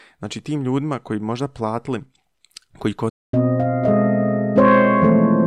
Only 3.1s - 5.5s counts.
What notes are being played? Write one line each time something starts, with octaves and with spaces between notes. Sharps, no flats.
B2 C4 D#5
F5
G#3 A4 D#5 E5
G#3 C4 F4 C5 C#5
E3 F3 A3 A#3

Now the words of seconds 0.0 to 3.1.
Znači tim ljudima koji možda platili, koji